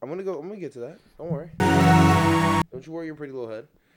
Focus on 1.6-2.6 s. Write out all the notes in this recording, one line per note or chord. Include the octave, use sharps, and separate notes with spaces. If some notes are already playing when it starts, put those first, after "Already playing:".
Already playing: F#2 C#3 E3 F#5 A#5
C#6 E6
G2 E3 A#5 C#6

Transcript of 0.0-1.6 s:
I'm gonna go. I'm gonna get to that. Don't worry.